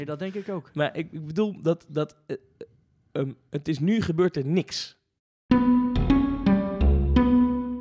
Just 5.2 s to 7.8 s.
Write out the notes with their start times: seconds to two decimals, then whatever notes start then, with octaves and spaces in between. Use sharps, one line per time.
5.51 B3
5.95 E1
6.10 C#4
6.46 G3
6.81 C#2
7.16 B3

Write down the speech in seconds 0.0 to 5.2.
dat denk ik ook. Maar ik, ik bedoel dat dat eh, eh, um, het is nu gebeurt er niks.